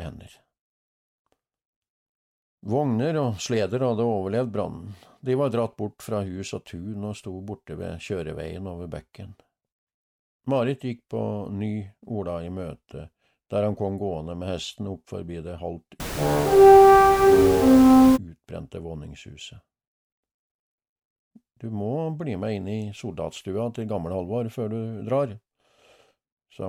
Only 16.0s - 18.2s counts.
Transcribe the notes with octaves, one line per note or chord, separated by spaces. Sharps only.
D2
G4
F#2
C4